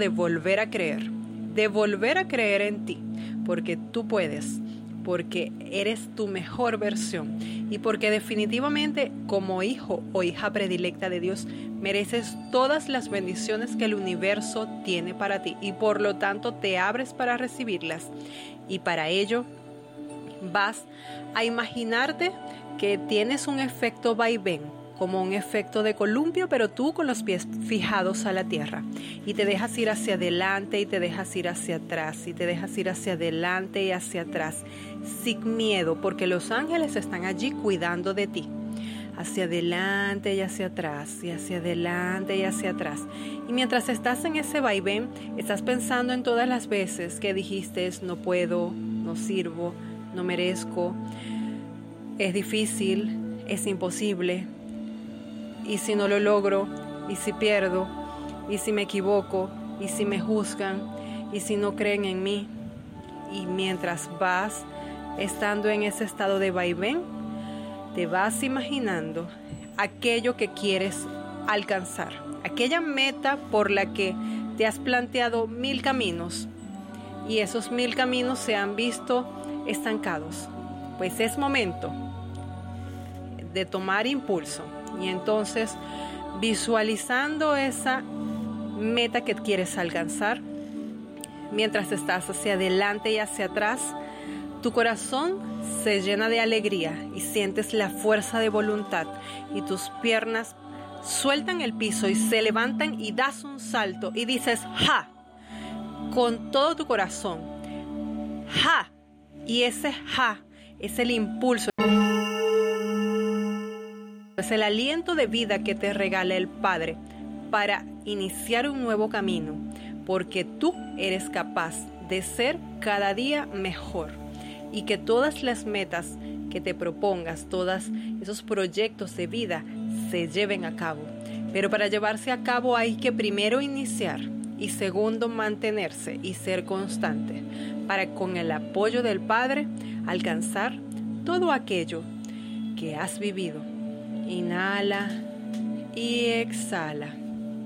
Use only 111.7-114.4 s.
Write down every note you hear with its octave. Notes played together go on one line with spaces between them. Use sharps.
G#3 A4 F7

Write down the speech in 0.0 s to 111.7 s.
de volver a creer, de volver a creer en ti, porque tú puedes, porque eres tu mejor versión. Y porque definitivamente como hijo o hija predilecta de Dios mereces todas las bendiciones que el universo tiene para ti. Y por lo tanto te abres para recibirlas. Y para ello vas a imaginarte que tienes un efecto vaivén como un efecto de columpio, pero tú con los pies fijados a la tierra. Y te dejas ir hacia adelante y te dejas ir hacia atrás y te dejas ir hacia adelante y hacia atrás, sin miedo, porque los ángeles están allí cuidando de ti. Hacia adelante y hacia atrás, y hacia adelante y hacia atrás. Y mientras estás en ese vaivén, estás pensando en todas las veces que dijiste no puedo, no sirvo, no merezco, es difícil, es imposible, y si no lo logro, y si pierdo, y si me equivoco, y si me juzgan, y si no creen en mí. Y mientras vas estando en ese estado de vaivén, te vas imaginando aquello que quieres alcanzar, aquella meta por la que te has planteado mil caminos y esos mil caminos se han visto estancados. Pues es momento de tomar impulso y entonces, visualizando esa meta que quieres alcanzar, mientras estás hacia adelante y hacia atrás, tu corazón se llena de alegría y sientes la fuerza de voluntad y tus piernas sueltan el piso y se levantan y das un salto y dices, ¡ja! Con todo tu corazón. ¡Ja! Y ese ja es el impulso,